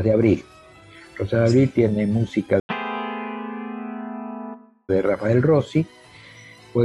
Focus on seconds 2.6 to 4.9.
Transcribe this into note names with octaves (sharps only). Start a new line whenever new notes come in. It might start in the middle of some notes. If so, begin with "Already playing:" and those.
A3 B3 G4 G#4 C5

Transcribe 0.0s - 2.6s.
de Abril. Rosas de Abril tiene música